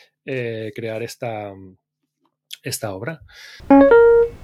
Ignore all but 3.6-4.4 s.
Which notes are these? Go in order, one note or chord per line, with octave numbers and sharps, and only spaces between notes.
C#4
C#5
A#4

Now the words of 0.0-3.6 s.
eh, crear esta, esta obra.